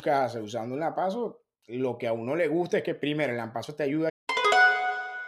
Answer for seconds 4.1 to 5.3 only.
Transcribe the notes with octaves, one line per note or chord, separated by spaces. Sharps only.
C6
B4
G#4
F#5